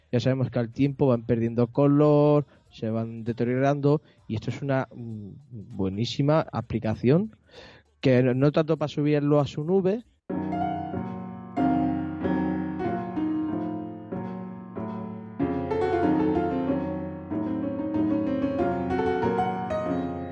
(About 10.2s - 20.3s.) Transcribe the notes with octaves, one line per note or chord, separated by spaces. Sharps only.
F#2 D#3 F#3
F5
F#5
A#2 F#3
F2 C3 D#3 F#3 F5
F2 D#3 F#3
F#4
A#2 F#3 F4
D#4
A2 F3 D#4
A#2 F#3
A2 F#3
F2 C#3 F3
A4
F#4
F4
F2 D#3 F#3 D#4
A4
F4
C4
F2 D#3 F#3 C#4
A2 F#3 D#4
C4
C#4
D#4
A2 F#3 D#4
C#4
C4
C#4
F2 C3 F#3 F4
F#4
A4
F#4
A#2 F#3 A#4
F#5
D#5
F2 C#3 F3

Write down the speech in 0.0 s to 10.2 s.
ya sabemos que al tiempo van perdiendo color, se van deteriorando y esto es una mm, buenísima aplicación que no, no tanto para subirlo a su nube,